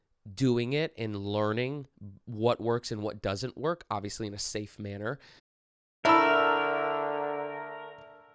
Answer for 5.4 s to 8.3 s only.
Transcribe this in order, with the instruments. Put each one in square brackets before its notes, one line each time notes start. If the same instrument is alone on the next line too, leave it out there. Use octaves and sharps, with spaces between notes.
[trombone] D3 [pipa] A3 D4 E4 [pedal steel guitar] A#4 [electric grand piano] E5 E6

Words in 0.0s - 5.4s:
doing it and learning what works and what doesn't work obviously in a safe manner